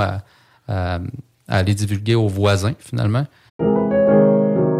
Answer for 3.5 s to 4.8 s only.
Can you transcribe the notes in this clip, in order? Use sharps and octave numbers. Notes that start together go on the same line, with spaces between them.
C3 E3 G#3 A#4
B4
C#5
C3 D#3 G#3 C#5
C3 D#3 F#3